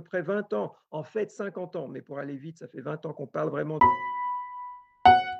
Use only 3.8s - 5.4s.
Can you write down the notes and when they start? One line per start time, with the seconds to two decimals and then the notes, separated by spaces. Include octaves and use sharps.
3.81 B5
5.05 F#5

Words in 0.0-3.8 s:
près 20 ans, en fait 50 ans, mais pour aller vite, ça fait 20 ans qu'on parle vraiment